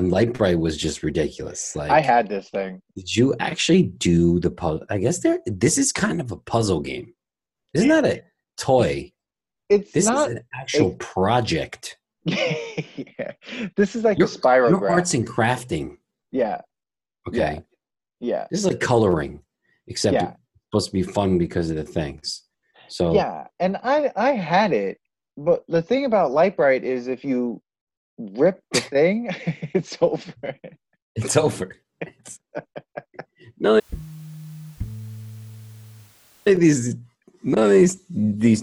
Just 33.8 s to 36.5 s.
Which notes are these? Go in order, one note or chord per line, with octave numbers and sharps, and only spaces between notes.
D#3
A2